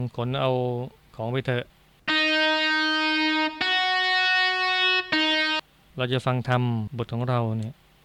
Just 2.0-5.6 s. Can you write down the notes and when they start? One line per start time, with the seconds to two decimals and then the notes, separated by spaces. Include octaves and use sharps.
2.10 D#4
3.61 F#4
5.13 D#4